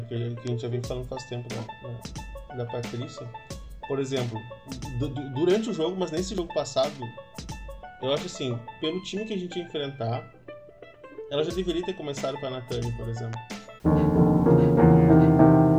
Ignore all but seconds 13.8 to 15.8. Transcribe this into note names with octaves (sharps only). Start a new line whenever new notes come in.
F1 D#2 D3
F1 D#2 D3
E2 C#3 F3 A#3
E2 C#3 F3 A#3
E2 C3 D#3
E2 C3 D#3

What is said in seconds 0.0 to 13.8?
Porque que a gente já vem falando faz tempo da, da, Patrícia. Por exemplo, durante o jogo, mas nesse jogo passado, eu acho assim, pelo time que a gente ia enfrentar, ela já deveria ter começado com a Natane, por exemplo.